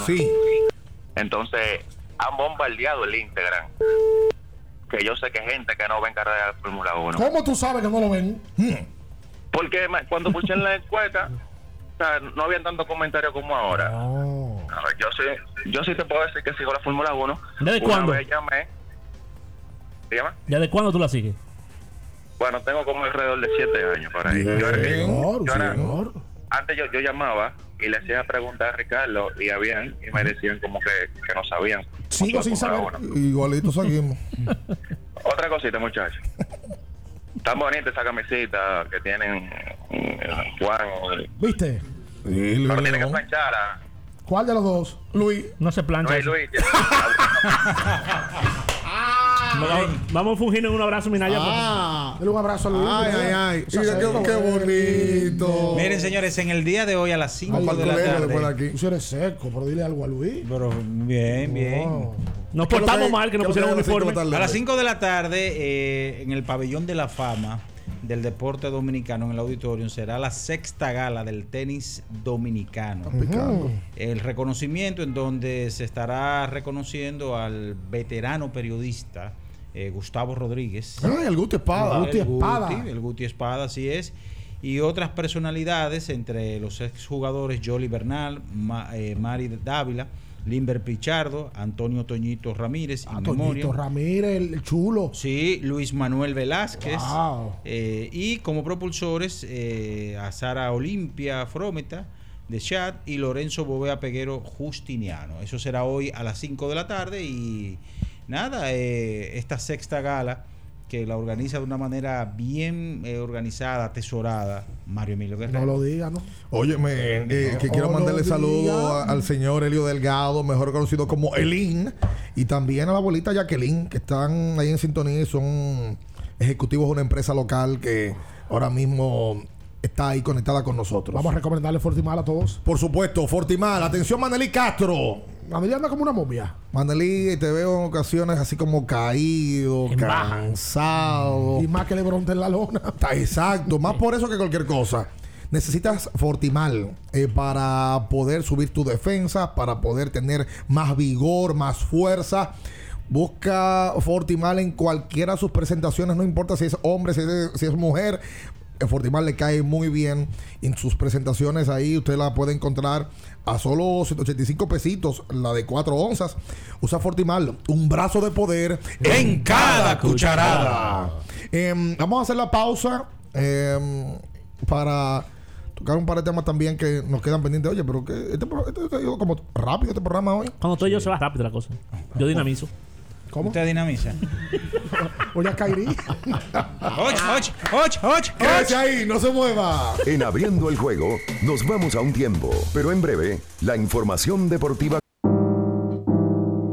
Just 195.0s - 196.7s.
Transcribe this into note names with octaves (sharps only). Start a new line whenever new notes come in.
G#2 E3 G3
G#2 E3 G3